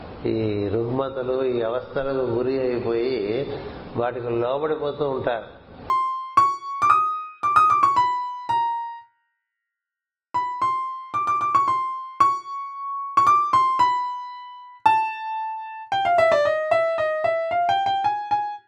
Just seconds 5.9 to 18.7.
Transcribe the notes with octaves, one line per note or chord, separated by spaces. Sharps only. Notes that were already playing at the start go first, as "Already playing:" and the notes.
Already playing: C6
C#6
D6
D#6
D6
D#6
D6
C#6
B5
A#5
B5
C6
D6
D6
D6
C#6
C6
C#6
C#6
D6
C6
B5
A5
G5
F5
E5
D5
D#5
E5
D#5
E5
F5
G5
G5
G#5
G#5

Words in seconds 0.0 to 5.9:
ఈ రుగ్మతలు ఈ అవస్థలకు గురి అయిపోయి వాటికి లోబడిపోతూ ఉంటారు.